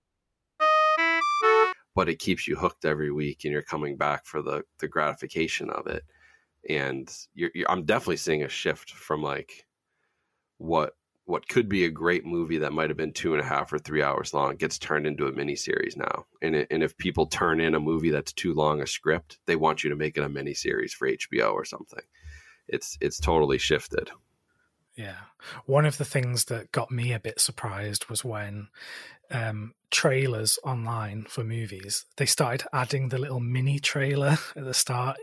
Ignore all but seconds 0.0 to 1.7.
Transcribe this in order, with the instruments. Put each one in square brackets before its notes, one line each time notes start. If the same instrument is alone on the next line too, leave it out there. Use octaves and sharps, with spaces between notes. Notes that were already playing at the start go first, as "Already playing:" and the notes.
[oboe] D#5
E4
D6
[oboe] F#4 [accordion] A4